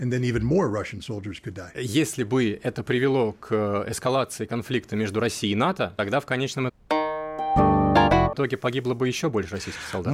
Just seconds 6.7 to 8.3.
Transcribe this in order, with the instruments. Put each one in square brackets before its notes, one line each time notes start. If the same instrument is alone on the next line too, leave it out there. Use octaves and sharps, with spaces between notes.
[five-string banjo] D#3
[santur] G5
[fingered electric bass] D2 G2 [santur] A3 D5 D#5
[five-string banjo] F4 A#4 G#5
[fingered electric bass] F1 [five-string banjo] E4 F#4